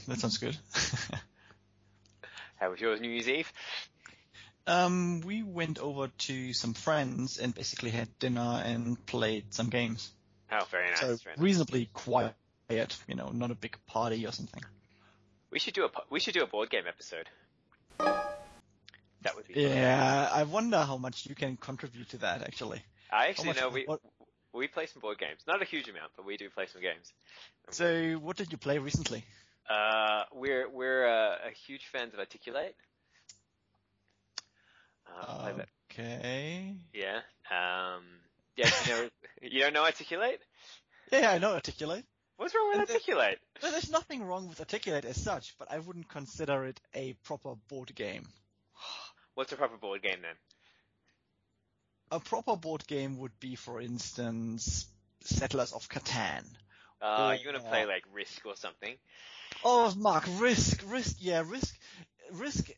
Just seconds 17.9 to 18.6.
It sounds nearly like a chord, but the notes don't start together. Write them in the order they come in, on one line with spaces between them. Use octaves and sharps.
D#5 D5 G#5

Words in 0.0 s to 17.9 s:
That sounds good. How was yours, New Year's Eve? Um, we went over to some friends and basically had dinner and played some games. Oh, very nice. So very nice. reasonably quiet, you know, not a big party or something. We should do a we should do a board game episode.